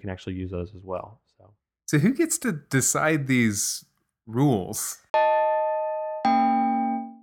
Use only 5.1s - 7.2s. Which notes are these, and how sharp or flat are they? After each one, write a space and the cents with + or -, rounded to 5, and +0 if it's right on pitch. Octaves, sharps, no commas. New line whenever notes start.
D#5 +0 A5 +0
A#3 -15 C#4 +0 G5 +20